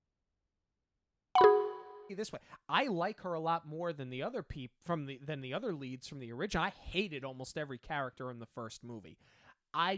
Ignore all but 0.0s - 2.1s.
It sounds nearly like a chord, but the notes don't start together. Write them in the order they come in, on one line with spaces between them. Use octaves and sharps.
F#5 B5 F#4 G#4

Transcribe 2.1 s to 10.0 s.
you this way: I like her a lot more than the other peop from the than the other leads from the original. I hated almost every character in the first movie. I